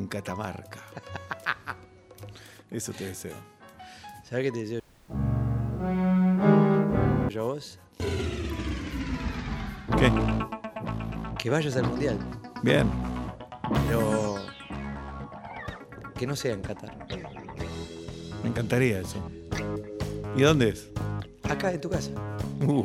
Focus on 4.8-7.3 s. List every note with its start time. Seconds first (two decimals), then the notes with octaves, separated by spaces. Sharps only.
5.10 C#2 A#2
5.80 F#3
6.38 D#3 E3 G3 G#3
6.89 G1 D2 A2 G3 B3 C4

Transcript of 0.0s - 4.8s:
en Catamarca. Eso te deseo. ¿Sabés qué te deseo